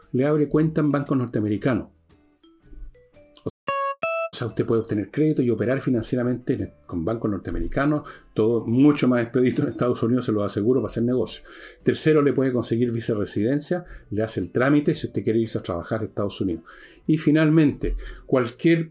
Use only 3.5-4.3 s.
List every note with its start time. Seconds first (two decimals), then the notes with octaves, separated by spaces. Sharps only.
3.68 C#5
4.03 E5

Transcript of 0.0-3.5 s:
le abre cuenta en bancos norteamericanos. O